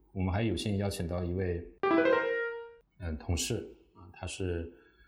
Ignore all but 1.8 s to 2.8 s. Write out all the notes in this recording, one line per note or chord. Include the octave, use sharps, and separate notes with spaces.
G4
E4
B4
C5
A#4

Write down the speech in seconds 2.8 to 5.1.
嗯同事啊，他是